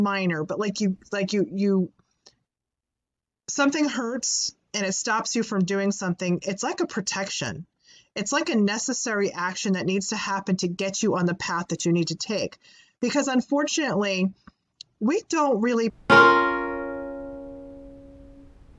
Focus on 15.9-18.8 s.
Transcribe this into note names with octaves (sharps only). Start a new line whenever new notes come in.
C#4 F4 A#4